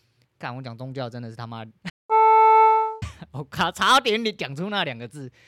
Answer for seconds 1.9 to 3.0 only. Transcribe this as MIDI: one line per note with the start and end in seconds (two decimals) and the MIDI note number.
2.11 2.98 69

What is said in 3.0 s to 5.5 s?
我靠，差点你讲出那两个字